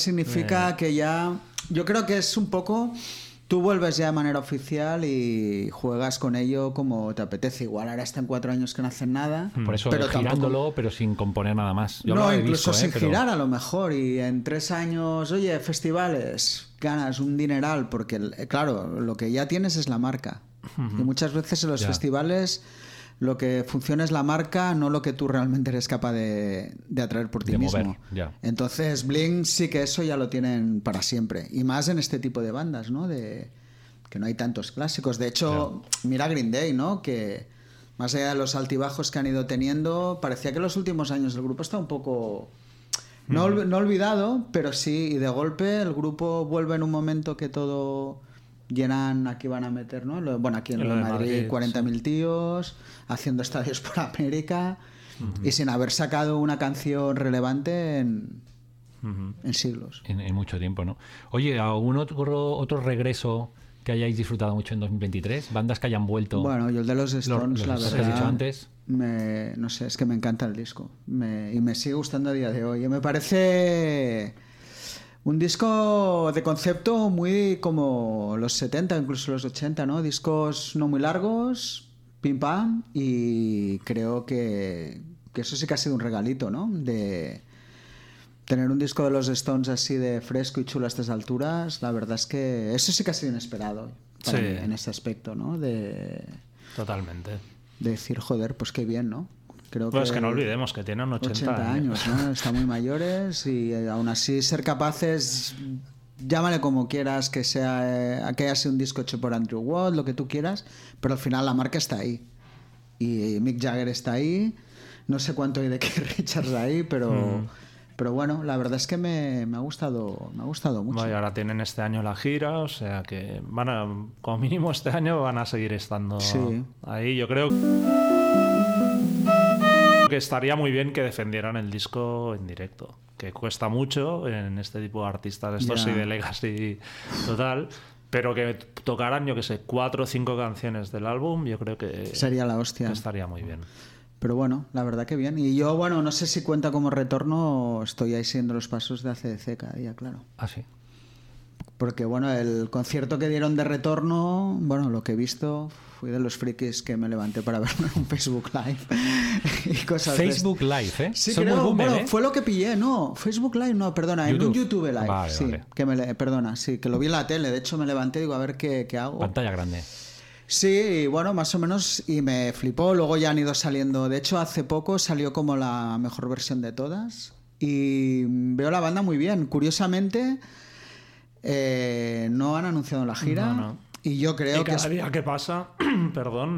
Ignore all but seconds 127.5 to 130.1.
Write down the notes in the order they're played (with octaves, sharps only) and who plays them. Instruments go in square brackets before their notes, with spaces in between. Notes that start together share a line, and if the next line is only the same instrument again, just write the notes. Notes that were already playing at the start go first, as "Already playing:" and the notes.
Already playing: [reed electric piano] G3 B3
D4
[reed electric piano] C4 [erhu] E5
[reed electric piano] F4
G3
G#3
B3
F3
[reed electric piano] G3 [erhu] E5
[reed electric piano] A#3
[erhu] D#5
[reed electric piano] D#4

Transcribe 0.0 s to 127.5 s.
significa que ya. Yo creo que es un poco. Tú vuelves ya de manera oficial y juegas con ello como te apetece. Igual ahora están cuatro años que no hacen nada. por eso pero tampoco- girándolo, pero sin componer nada más. Yo no, incluso ¿eh? sin Pero- girar a lo mejor. Y en tres años, oye, festivales, ganas un dineral, porque, eh, claro, lo que ya tienes es la marca. Y muchas veces en los Ya. festivales lo que funciona es la marca, no lo que tú realmente eres capaz de, de atraer por ti De mismo. mover. Entonces, Blink sí que eso ya lo tienen para siempre. Y más en este tipo de bandas, ¿no? De que no hay tantos clásicos. De hecho, mira Green Day, ¿no? Que más allá de los altibajos que han ido teniendo, parecía que en los últimos años el grupo está un poco... No, no olvidado, pero sí, y de golpe el grupo vuelve en un momento que todo llenan, aquí van a meter, ¿no? Bueno, aquí en, En lo lo de de Madrid, Madrid, 40.000 tíos, haciendo estadios por América, y sin haber sacado una canción relevante en, siglos. En, en mucho tiempo, ¿no? Oye, ¿algún otro, otro regreso que hayáis disfrutado mucho en 2023? ¿Bandas que hayan vuelto? Bueno, yo el de los Stones, los la que has verdad. dicho antes. Me, no sé, es que me encanta el disco. Me- y me sigue gustando a día de hoy. Y Me parece un disco de concepto muy como los 70, incluso los 80, ¿no? Discos no muy largos, pim pam. Y creo que, que eso sí que ha sido un regalito, ¿no? De tener un disco de los Stones así de fresco y chulo a estas alturas, la verdad es que eso sí que ha sido inesperado para Sí. mí en este aspecto, ¿no? De, Totalmente. de decir, joder, pues qué bien, ¿no? Creo Pues que no olvidemos que tienen 80, 80 años, ¿no? Están muy mayores y eh, aún así ser capaces, llámale como quieras, que sea eh, que haya sido un disco hecho por Andrew Watt, lo que tú quieras, pero al final la marca está ahí. Y Mick Jagger está ahí, no sé cuánto hay de que Richards ahí, pero, Mm. Pero bueno, la verdad es que me, me ha gustado, me ha gustado mucho. Vaya, ahora tienen este año la gira, o sea que van a, como mínimo este año van a seguir estando Sí. ahí. Yo creo